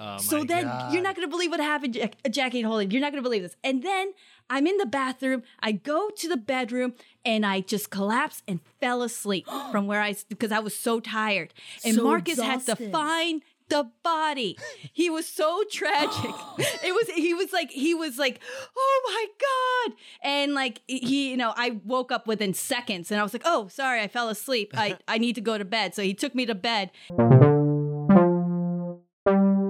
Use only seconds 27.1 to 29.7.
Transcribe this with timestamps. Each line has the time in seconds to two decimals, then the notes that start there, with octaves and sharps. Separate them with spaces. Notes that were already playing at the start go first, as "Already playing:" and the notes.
Already playing: F3
27.18 A#2
27.30 C3
27.41 D3
28.09 G3
28.15 F3
29.26 G3